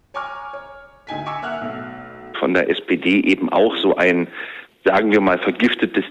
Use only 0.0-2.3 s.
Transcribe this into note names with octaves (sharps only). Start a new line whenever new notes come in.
C#5 G#5 A#5 C#6 D6 F6
C#5
D2 D#4 G#5 B6
G#5 A#5 C#6 D6 E6 C#7
A#3 E5 F#5 F6 F#6
B1 B2 A3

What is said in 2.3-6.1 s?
von der SPD eben auch so ein, sagen wir mal, vergiftetes